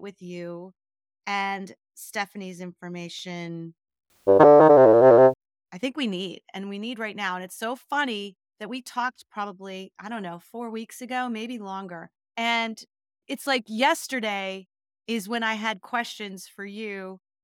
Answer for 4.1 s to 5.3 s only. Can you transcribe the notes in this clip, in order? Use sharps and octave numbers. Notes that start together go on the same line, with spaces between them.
G2
D#3
D3
D#3
D3
C3
A2
A#2
C3
A#2
C3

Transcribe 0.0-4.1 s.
with you and Stephanie's information.